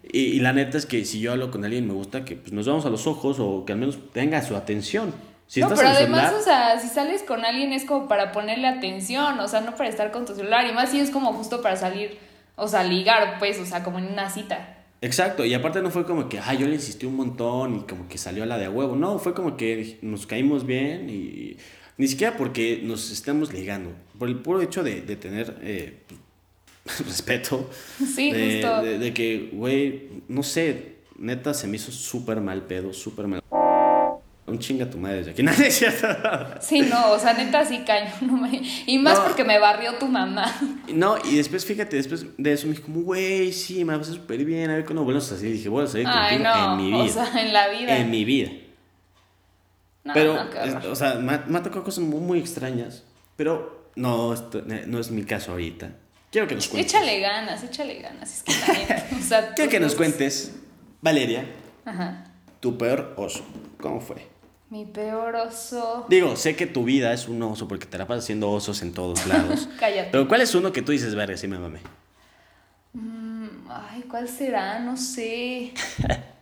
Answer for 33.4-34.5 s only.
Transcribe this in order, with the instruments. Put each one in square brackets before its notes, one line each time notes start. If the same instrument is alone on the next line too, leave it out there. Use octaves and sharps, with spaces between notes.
[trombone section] F3 C4 D4 D#4